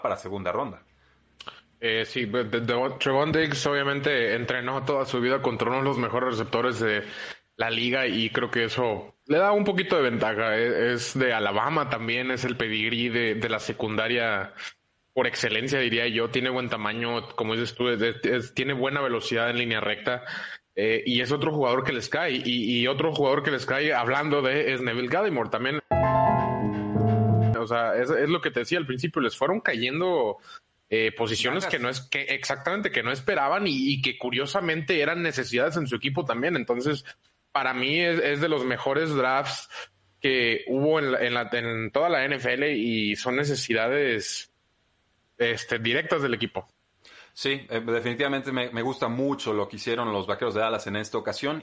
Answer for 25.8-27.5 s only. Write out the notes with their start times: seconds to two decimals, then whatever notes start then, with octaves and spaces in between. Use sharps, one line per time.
25.91 F2 C3 F3 E5 G#5
26.03 A5 C6
26.15 F5 A5
26.26 B2 G#3 G#5 B5
26.61 G#2 G#3
26.95 A2 G#3 F5
27.30 A2 F3 G#3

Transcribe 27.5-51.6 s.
O sea, es, es lo que te decía al principio, les fueron cayendo eh, posiciones que no es que exactamente que no esperaban y, y, que curiosamente eran necesidades en su equipo también. Entonces, para mí es, de los mejores drafts que hubo en, la, en, la, en, toda la NFL y son necesidades este, directas del equipo. Sí, eh, definitivamente me, me, gusta mucho lo que hicieron los Vaqueros de Dallas en esta ocasión.